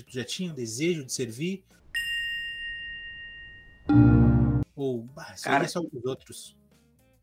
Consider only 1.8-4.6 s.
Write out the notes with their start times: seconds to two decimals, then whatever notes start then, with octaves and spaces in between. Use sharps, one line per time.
1.95 A#6 F7
3.89 C2 F2 A#2 D4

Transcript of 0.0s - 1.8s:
Tu já tinha um desejo de servir